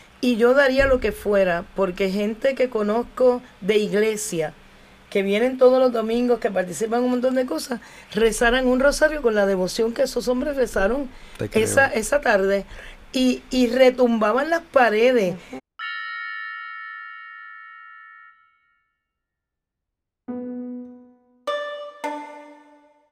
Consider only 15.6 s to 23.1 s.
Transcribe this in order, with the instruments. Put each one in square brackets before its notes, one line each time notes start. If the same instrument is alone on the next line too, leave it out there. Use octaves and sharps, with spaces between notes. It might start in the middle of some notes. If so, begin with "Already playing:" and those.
[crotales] E6 F6 A6 A#6 C#7 F7
[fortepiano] B3
[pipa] D5
D4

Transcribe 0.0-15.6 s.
Y yo daría lo que fuera, porque gente que conozco de iglesia, que vienen todos los domingos, que participan en un montón de cosas, rezaran un rosario con la devoción que esos hombres rezaron esa, esa tarde. Y, y retumbaban las paredes,